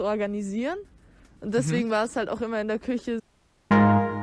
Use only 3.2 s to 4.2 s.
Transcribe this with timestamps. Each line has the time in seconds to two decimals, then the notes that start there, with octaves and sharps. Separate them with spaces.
3.71 G#2 G#3 F4 A#4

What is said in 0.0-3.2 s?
organisieren. Und deswegen war es halt auch immer in der Küche